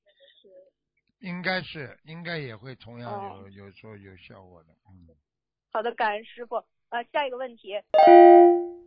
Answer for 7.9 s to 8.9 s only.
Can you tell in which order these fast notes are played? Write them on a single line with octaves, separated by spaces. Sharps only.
D#5 G5 F5 F4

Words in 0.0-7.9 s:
应该是，应该也会同样有、哦有说有效果的，嗯，好的，感恩师傅。呃，下一个问题，